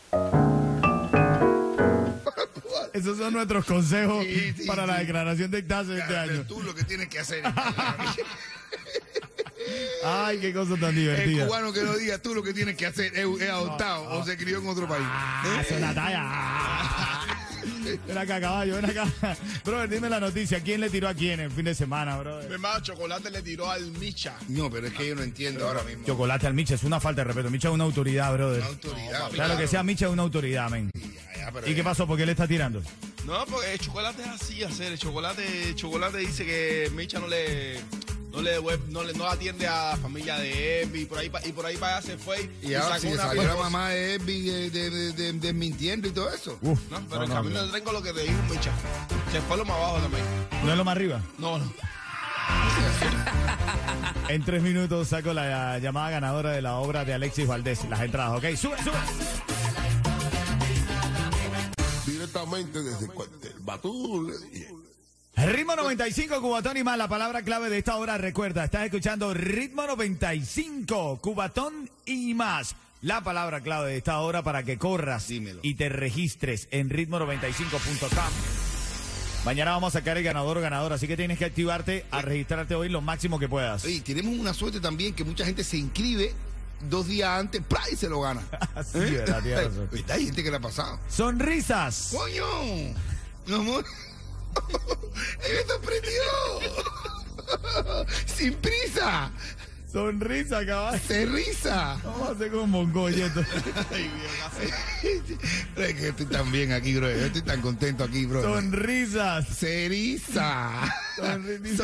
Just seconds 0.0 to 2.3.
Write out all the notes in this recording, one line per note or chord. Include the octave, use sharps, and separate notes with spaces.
F#2 D#5
D2 A#2 D3 G#3 C4
A#1 E2 D6 E7
G#1 D3 G#4 D#7
A#3 E4 F#4 G#4
F#2 A#2 B3 G#4 A#4 F#6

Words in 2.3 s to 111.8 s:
los cubanos. Esos son nuestros consejos Sí, sí, para la declaración de taxes de este año. Tú lo que tienes que hacer es. Ay, qué cosa tan El divertida. cubano que no diga tú lo que tienes que hacer es, es adoptado o se crió en otro país. Ah, es una talla. Ven acá, caballo, ven acá. Brother, dime la noticia. ¿Quién le tiró a quién el fin de semana, Mi brother? hermano Chocolate le tiró al Micha. No, pero es que yo no entiendo ahora mismo. Chocolate al Micha es una falta de respeto. Micha es una autoridad, brother. Una autoridad. O sea, lo que sea Micha es una autoridad, men. Ya, ya, pero ¿Y qué pasó? ¿Por qué le está tirando? No, porque el chocolate es así hacer. El chocolate, el chocolate dice que Micha no le no le devuelve- no le no atiende a la familia de Evi y por ahí pa- y por ahí para allá se fue Y ahora sacó si una salió la mamá de Elvi de, de, de- de- desmintiendo y todo eso. Uf, No, pero no, el no, camino no. del tren con lo que te dijo Micha. Se fue lo más abajo también. ¿No es lo más arriba? No, no. En tres minutos saco la llamada ganadora de la obra de Alexis Valdés. Las entradas, ¿ok? Sube, sube. Directamente desde cuartel Batul. Ritmo 95, Cubatón y más. La palabra clave de esta hora, recuerda, estás escuchando Ritmo 95, Cubatón y más. La palabra clave de esta hora para que corras Dímelo. y te registres en ritmo95.com. Mañana vamos a sacar el ganador o ganadora, así que tienes que activarte a registrarte hoy lo máximo que puedas. Oye, tenemos una suerte también que mucha gente se inscribe dos días antes y se lo gana. Sí, verdad, razón. Está hay gente que le ha pasado. Sonrisas. ¡Coño! Amor. ¡Él me sorprendió! ¡Sin prisa! Sonrisa, caballo. ¡Se risa! Vamos a hacer como Mongoyeto. Pero es que estoy tan bien aquí, bro. Yo estoy tan contento aquí, bro. Sonrisas. Ceriza. Sonrisa.